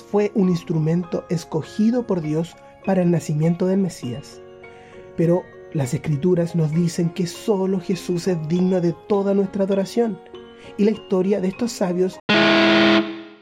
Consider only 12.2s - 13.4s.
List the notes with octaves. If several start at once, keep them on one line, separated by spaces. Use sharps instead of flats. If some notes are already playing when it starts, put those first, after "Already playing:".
G#3 E4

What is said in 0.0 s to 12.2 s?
fue un instrumento escogido por Dios para el nacimiento del Mesías. Pero las escrituras nos dicen que solo Jesús es digno de toda nuestra adoración, y la historia de estos sabios